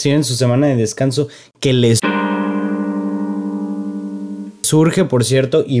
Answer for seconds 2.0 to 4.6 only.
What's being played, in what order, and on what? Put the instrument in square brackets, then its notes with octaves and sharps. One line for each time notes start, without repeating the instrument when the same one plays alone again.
[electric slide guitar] G3 G#3 D4 A#4 C5